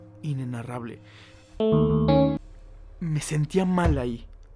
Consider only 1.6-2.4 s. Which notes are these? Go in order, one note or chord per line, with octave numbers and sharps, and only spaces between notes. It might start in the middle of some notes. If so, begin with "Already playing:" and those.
Already playing: A3
D#2
D#2
D#3 C#4